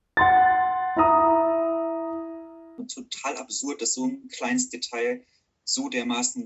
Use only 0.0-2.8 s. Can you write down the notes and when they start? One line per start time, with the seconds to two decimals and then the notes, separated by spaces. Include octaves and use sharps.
0.17 F#5 C6 A6
0.96 E4 E5 A#5 D#6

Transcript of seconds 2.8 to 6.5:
und total absurd, dass so ein kleines Detail so dermaßen